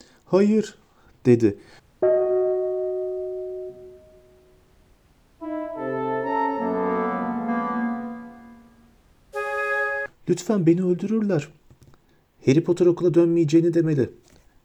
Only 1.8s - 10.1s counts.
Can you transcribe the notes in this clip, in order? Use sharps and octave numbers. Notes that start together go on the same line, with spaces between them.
F#4 D#5
D#4 E4
C3 A4
C#4 A4 A#5
F#2 A#3 B3 A4
C#2 F3
A#3 B3
G#4 C#5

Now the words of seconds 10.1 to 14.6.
''Lütfen beni öldürürler.'' Harry Potter okula dönmeyeceğini demeli.